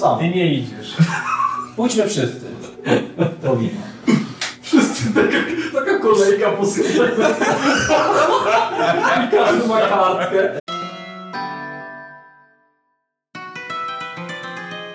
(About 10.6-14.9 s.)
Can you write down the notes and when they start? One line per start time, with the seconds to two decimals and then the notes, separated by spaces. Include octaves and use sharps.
10.68 F3 E5 F5
10.82 F#3
11.33 D3 B3 G4 B5 G6 A6
13.35 F#4
13.55 B4
13.70 E5
13.88 G5
14.00 B4
14.17 F3
14.29 D5
14.43 C4
14.57 G#4
14.71 D#5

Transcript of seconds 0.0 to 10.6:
samo. Ty nie idziesz. Pójdźmy wszyscy po wino. Wszyscy taka, taka kolejka po sklepie. I każdy ma kartkę.